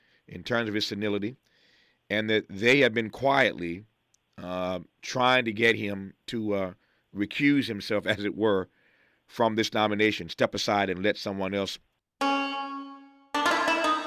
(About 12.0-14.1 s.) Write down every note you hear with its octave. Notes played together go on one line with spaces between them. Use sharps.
C#4
D4
F4
E4
E4
D#4